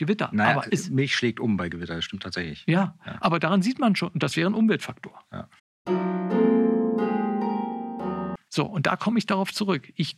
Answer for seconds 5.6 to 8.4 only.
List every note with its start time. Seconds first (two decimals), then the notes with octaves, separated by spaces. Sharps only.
5.86 F3 F#3 D4 E4
6.30 G#3 A#3 C4 A4
6.98 G#3 G4 G#4
7.41 A#4
7.99 E2 F#3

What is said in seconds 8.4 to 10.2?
So, und da komme ich darauf zurück. Ich